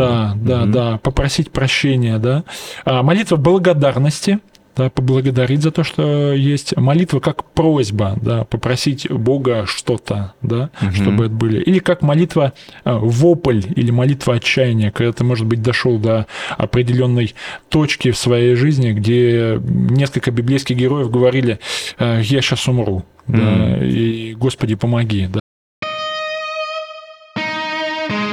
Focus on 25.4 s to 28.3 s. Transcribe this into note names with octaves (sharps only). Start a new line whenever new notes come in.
D#5
D#4
G#3